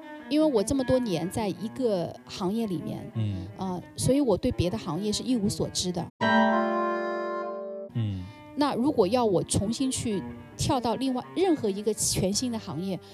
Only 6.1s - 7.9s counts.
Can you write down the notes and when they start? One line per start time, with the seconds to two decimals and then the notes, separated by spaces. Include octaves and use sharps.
6.21 G3 A3 G5 A#5 B5
6.51 F4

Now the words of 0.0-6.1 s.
因为我这么多年在一个行业里面，嗯呃，所以我对别的行业是一无所知的。